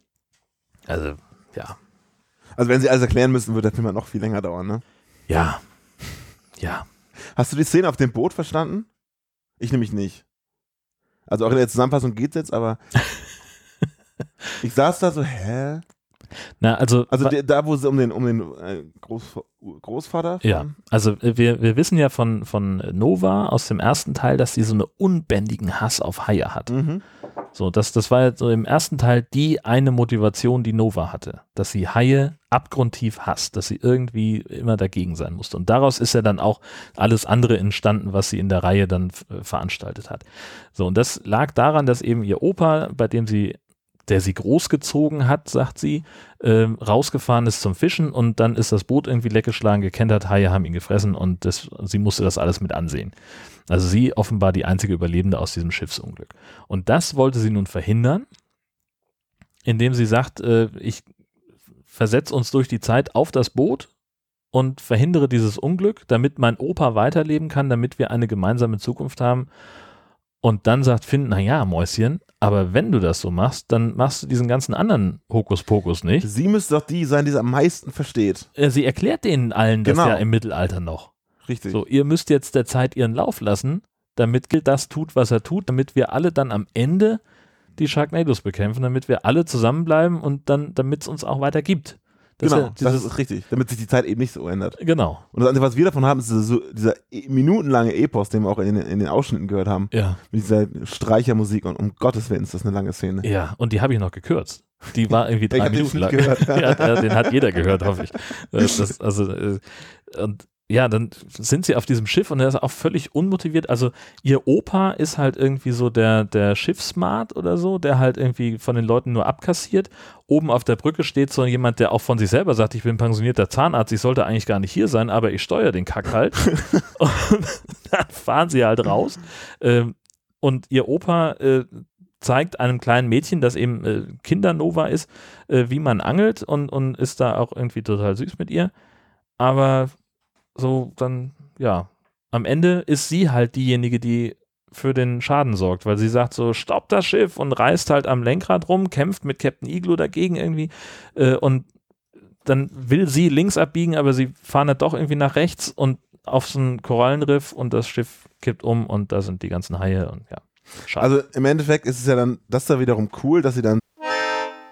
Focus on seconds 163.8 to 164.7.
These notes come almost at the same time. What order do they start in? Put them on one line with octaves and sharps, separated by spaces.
D#4 C4 A4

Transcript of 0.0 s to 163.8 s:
Also ja, also wenn sie alles erklären müssen, wird der Film ja noch viel länger dauern, ne? ja, ja. Hast du die Szene auf dem Boot verstanden? Ich nämlich nicht. Also auch in der Zusammenfassung geht's jetzt, aber ich saß da so, hä? Na, also, Also der, da, wo sie um den, um den äh, Groß, Großvater Ja, fahren? also äh, wir, wir wissen ja von, von Nova aus dem ersten Teil, dass die so einen unbändigen Hass auf Haie hat. Mhm. So, das, das war so im ersten Teil die eine Motivation, die Nova hatte, dass sie Haie abgrundtief hasst, dass sie irgendwie immer dagegen sein musste. Und daraus ist ja dann auch alles andere entstanden, was sie in der Reihe dann äh, veranstaltet hat. So, und das lag daran, dass eben ihr Opa, bei dem sie der sie großgezogen hat, sagt sie, ähm, rausgefahren ist zum Fischen und dann ist das Boot irgendwie leckgeschlagen, gekentert, Haie haben ihn gefressen und das, sie musste das alles mit ansehen. Also sie offenbar die einzige Überlebende aus diesem Schiffsunglück. Und das wollte sie nun verhindern, indem sie sagt, äh, ich versetze uns durch die Zeit auf das Boot und verhindere dieses Unglück, damit mein Opa weiterleben kann, damit wir eine gemeinsame Zukunft haben. Und dann sagt Finn, na ja, Mäuschen, aber wenn du das so machst, dann machst du diesen ganzen anderen Hokuspokus nicht. Sie müsste doch die sein, die es am meisten versteht. Äh, Sie erklärt denen allen das Genau. ja im Mittelalter noch. Richtig. So, ihr müsst jetzt der Zeit ihren Lauf lassen, damit Gil das tut, was er tut, damit wir alle dann am Ende die Sharknados bekämpfen, damit wir alle zusammenbleiben und dann, damit es uns auch weiter gibt. Das genau, ist ja das ist richtig, damit sich die Zeit eben nicht so ändert. genau. Und das Einzige, was wir davon haben, ist dieser, so, dieser e- minutenlange Epos, den wir auch in, den- in den Ausschnitten gehört haben. Ja. Mit dieser Streichermusik und um Gottes Willen ist das eine lange Szene. Ja, und die habe ich noch gekürzt. Die war irgendwie drei den Minuten lang. Gehört. ja, den hat jeder gehört, hoffe ich. Das, das, also, äh, und ja, dann sind sie auf diesem Schiff und er ist auch völlig unmotiviert. Also ihr Opa ist halt irgendwie so der, der Schiffsmart oder so, der halt irgendwie von den Leuten nur abkassiert. Oben auf der Brücke steht so jemand, der auch von sich selber sagt, ich bin pensionierter Zahnarzt, ich sollte eigentlich gar nicht hier sein, aber ich steuere den Kack halt. und dann fahren sie halt raus. Ähm, und ihr Opa äh, zeigt einem kleinen Mädchen, das eben äh, Kindernova ist, äh, wie man angelt und, und ist da auch irgendwie total süß mit ihr. Aber so dann, ja, am Ende ist sie halt diejenige, die für den Schaden sorgt, weil sie sagt so, stopp das Schiff und reißt halt am Lenkrad rum, kämpft mit Captain Igloo dagegen irgendwie äh, und dann will sie links abbiegen, aber sie fahren halt doch irgendwie nach rechts und auf so ein Korallenriff und das Schiff kippt um und da sind die ganzen Haie und ja. Schade. Also im Endeffekt ist es ja dann, das ist ja wiederum cool, dass sie dann